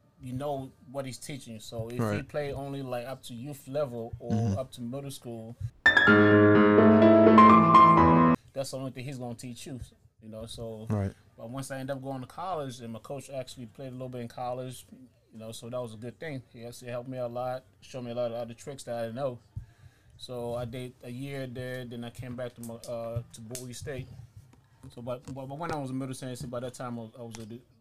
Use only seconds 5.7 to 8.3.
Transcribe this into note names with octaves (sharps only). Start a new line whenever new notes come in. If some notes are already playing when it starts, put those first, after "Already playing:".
A6
G#6
G#2 F6
G#2
G#2
A3
E4
A3
C6
E3 D6
E3 C6
E2 B5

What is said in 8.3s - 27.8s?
that's the only thing he's gonna teach you. You know, so Right. but once I end up going to college, and my coach actually played a little bit in college, you know, so that was a good thing. He actually helped me a lot, showed me a lot of other tricks that I didn't know. So I did a year there, then I came back to my, uh, to Bowie State. So, but, but when I was in Middle Tennessee, by that time I was, I was a-